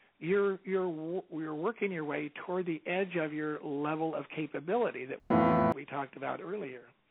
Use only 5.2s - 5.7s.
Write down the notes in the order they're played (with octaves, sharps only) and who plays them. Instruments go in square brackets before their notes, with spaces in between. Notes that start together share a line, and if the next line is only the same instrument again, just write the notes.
[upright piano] F2 E3 B3 F4 B4 [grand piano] A2